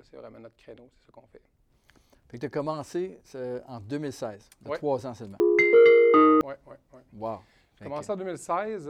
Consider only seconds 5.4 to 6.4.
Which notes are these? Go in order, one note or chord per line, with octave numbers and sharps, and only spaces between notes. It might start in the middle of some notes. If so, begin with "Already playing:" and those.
Already playing: F4 G#4
C7
A#4
C7
D#4 D#6